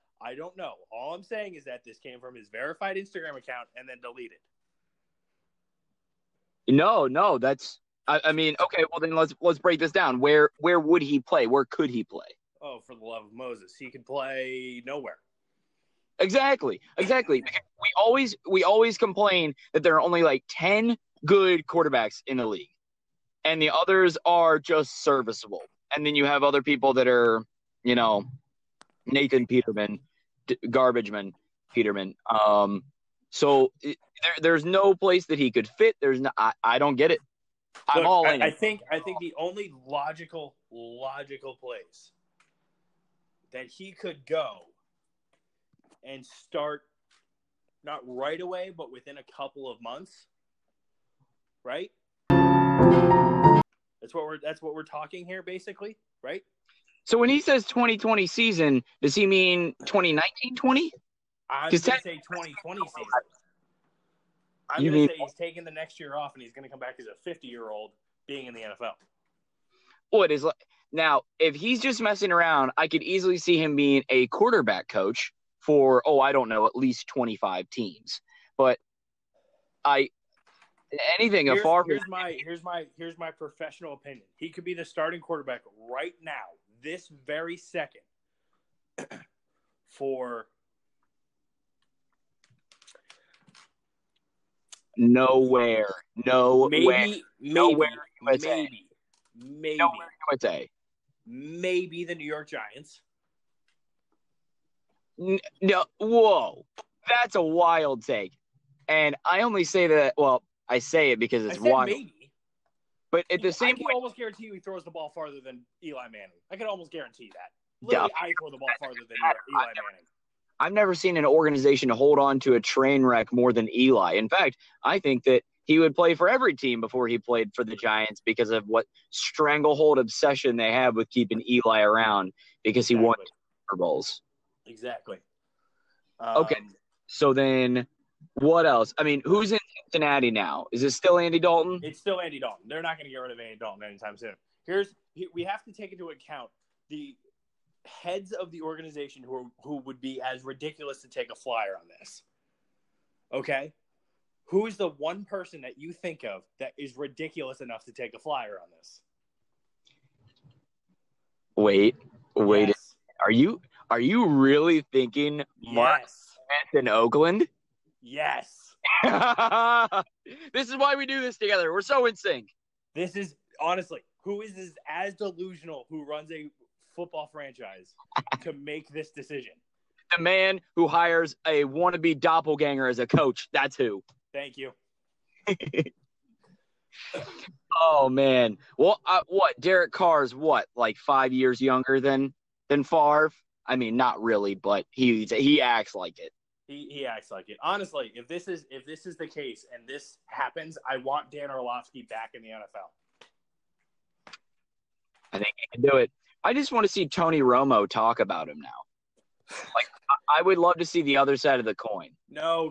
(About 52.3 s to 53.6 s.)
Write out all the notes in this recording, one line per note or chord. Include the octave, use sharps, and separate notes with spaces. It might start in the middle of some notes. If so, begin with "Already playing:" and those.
Already playing: D2 C#3 F3 A5
D2 C3 F3
A#5
D3 F3 G#3 A#5